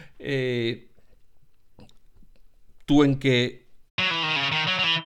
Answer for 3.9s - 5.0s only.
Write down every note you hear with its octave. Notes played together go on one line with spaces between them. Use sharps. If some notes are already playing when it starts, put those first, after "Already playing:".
F#3
E3
D#3
C#3
D#3
F#3
F#3
E3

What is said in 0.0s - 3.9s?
Eh, ¿Tú en qué